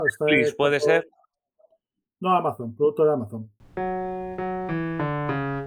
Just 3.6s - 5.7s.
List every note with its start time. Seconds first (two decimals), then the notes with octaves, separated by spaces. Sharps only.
3.77 F#3
4.38 F#3
4.69 E3
4.99 D3
5.29 C#3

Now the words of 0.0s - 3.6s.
puede ser. No, Amazon, producto de Amazon.